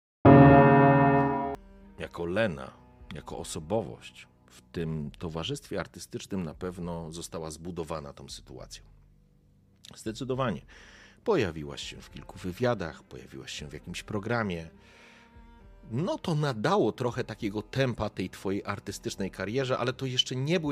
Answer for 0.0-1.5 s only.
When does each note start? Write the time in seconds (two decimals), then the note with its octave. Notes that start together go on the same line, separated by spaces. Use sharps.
0.25 D#2 C#3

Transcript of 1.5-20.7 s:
jako Lena, jako osobowość w tym towarzystwie artystycznym na pewno została zbudowana tą sytuacją. Zdecydowanie. Pojawiłaś się w kilku wywiadach, pojawiłaś się w jakimś programie. No to nadało trochę takiego tempa tej twojej artystycznej karierze, ale to jeszcze nie był